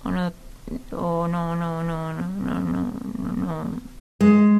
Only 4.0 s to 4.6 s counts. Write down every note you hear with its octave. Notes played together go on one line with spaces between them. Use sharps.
G#3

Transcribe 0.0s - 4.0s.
o no o no no no no no no no,